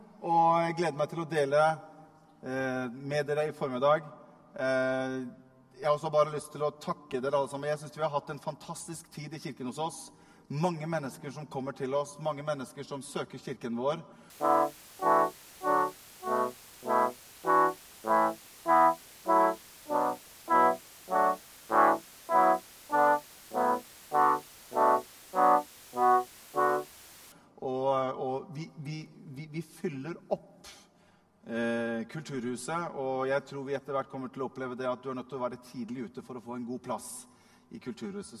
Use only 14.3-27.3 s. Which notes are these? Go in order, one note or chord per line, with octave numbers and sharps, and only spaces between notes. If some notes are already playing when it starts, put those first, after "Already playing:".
D3 B3 E4
E3 A3 D4 F#4
D3 F#3 D4 F#4
B2 A3 F#4
B2 A3 E4
E3 D4 F#4
A2 E3 A3 E4
E3 B3 E4
F#3 A3 E4
B2 F#3 D4
B2 F#3 B3 E4
F#3 A3 D4 F#4
A2 E3 D4 F#4
F#3 B3 E4
D3 B3 D4
A2 F#3 B3 E4
D3 B3 D4 F#4
B2 A3 D4 F#4
F#3 B3 D4 F#4
B2 B3 F#4
D3 B3 F#4